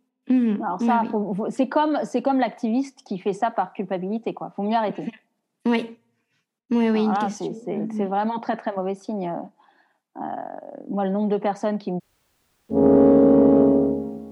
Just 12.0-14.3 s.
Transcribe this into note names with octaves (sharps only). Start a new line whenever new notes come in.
E2 D#3 A3 A#3 C#4 G#4